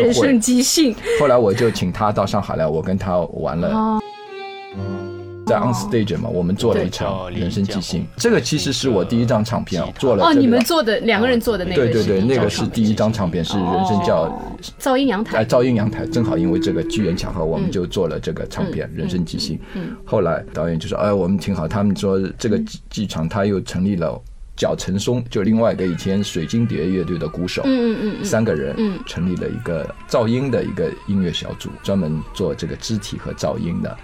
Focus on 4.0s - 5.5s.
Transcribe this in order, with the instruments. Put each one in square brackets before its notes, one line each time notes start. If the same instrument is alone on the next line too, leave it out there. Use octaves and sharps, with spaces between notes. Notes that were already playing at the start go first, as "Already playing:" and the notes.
Already playing: [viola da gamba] G#4
G4
[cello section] G2 [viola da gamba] F4